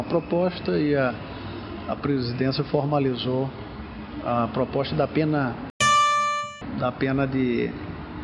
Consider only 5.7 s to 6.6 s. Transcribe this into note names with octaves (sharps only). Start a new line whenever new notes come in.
D5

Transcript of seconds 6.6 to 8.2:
da pena de,